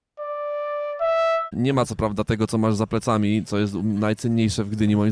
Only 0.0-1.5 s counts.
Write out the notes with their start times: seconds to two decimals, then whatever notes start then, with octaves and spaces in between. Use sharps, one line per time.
0.19 D5
1.01 E5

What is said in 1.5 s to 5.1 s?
Nie ma co prawda tego, co masz za plecami, co jest najcenniejsze w Gdyni moim